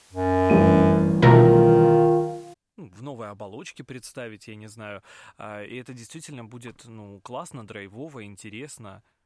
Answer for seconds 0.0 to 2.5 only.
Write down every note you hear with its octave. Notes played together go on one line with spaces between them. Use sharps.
F#2
A1 G2 D#7
B1 D#3 A3 F4 A#4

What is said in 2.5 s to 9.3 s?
ну, в новой оболочке представить, я не знаю. А, и это действительно будет ну, классно, драйвово, интересно.